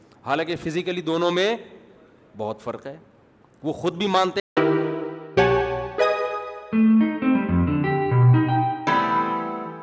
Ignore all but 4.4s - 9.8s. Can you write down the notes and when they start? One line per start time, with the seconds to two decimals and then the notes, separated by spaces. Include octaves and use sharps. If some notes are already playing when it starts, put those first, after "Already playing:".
4.57 D#3 E4 G4 A#4 B4
5.37 B1 G4 C#5 F#5 G#5 A5
5.98 G#4 B4 D#5 G#5 D#6
6.73 A3
7.01 D#4
7.22 C4
7.35 G3
7.49 F2
7.67 D3
7.84 G4
8.11 B2
8.34 D#4
8.49 G5
8.87 E3 G3 A3 B3 C4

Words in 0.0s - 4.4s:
حالانکہ فزیکلی دونوں میں بہت فرق ہے وہ خود بھی مانتے